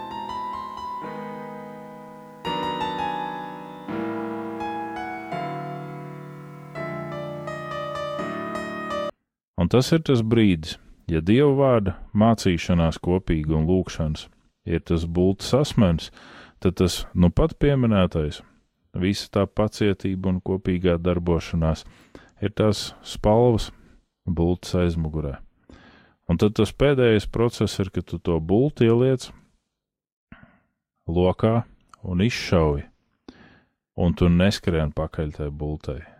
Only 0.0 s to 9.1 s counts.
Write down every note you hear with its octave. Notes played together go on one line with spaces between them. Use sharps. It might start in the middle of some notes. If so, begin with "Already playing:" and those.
Already playing: B2 G#3 C4 E4 A5 C6
A#5
B5
C6
B5
D#3 G#3 B3 D#4
D#3 F#3 B3 D4 A#5
A#5
A5
G#5
A2 E3 G3 A#3
G#5
F#5
D3 F#3 B3 E4 F5
F2 D3 F3 G#3 E5
D5
D#5
D5
D5
A2 F#3 A3 D4 D#5
D#5
D5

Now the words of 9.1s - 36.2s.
Un tas ir tas brīdis, ja Dieva vārda mācīšanās kopīgi un lūkšanas ir tas bultas asmens, tad tas nu pat pieminētais, visa tā pacietība un kopīgā darbošanās ir tās spalvas bultas aizmugurē. Un tad tas pēdējais process ir, ka tu to bulti ieliec lokā un izšauj, un tu neskrien pakaļ tai bultai.